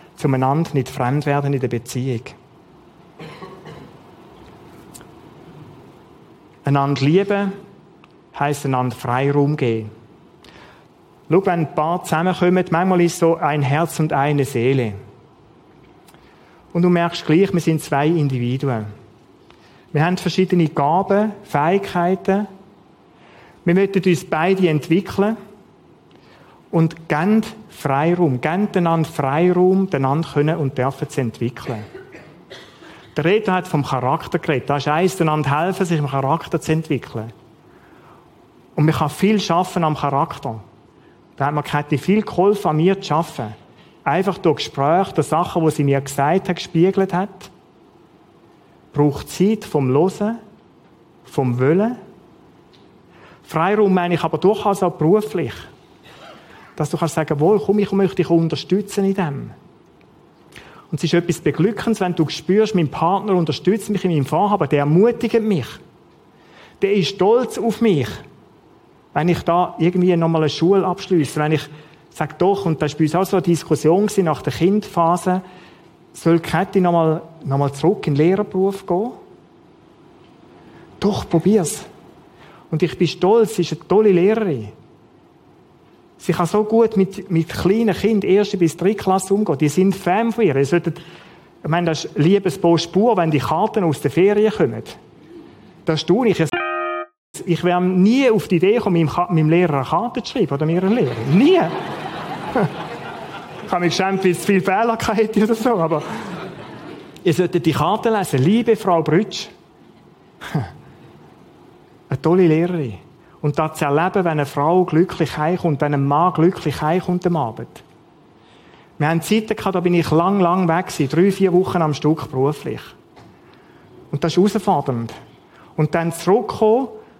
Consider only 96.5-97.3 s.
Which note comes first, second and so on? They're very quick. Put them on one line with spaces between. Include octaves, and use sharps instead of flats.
F4 G5 D#5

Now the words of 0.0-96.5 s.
zueinander nicht fremd werden in der Beziehung. Einander lieben heisst einander Freiraum geben. Schau, wenn ein Paar zusammenkommen, manchmal ist so ein Herz und eine Seele. Und du merkst gleich, wir sind zwei Individuen. Wir haben verschiedene Gaben, Fähigkeiten. Wir möchten uns beide entwickeln und geben Freiraum, geben einander Freiraum, einander können und dürfen zu entwickeln. Der Redner hat vom Charakter geredet. Da ist eins, einander helfen, sich im Charakter zu entwickeln. Und man kann viel schaffen am Charakter. Da hat mir Kathi viel geholfen, an mir zu arbeiten. Einfach durch Gespräche, durch Sachen, die sie mir gesagt hat, gespiegelt hat. Braucht Zeit vom Losen, vom Wollen. Freiraum meine ich aber durchaus auch beruflich dass du kannst sagen, wohl, komm, ich möchte dich unterstützen in dem. Und es ist etwas Beglückendes, wenn du spürst, mein Partner unterstützt mich in meinem Vorhaben, der ermutigt mich. Der ist stolz auf mich. Wenn ich da irgendwie nochmal eine Schule abschließe, wenn ich sage, doch, und das war bei uns auch so eine Diskussion nach der Kindphase, soll Kathi nochmal, nochmal zurück in den Lehrerberuf gehen? Doch, probier's. Und ich bin stolz, sie ist eine tolle Lehrerin. Sie kann so gut mit, mit kleinen Kindern, erste bis dritte Klasse umgehen. Die sind Fan von ihr. ihr solltet, ich meine, das ist Liebesbo Spur, wenn die Karten aus der Ferien kommen. Das tue ich.